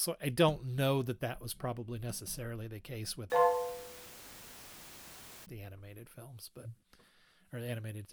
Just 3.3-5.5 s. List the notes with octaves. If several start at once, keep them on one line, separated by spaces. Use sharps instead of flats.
B4 F5 A5 C6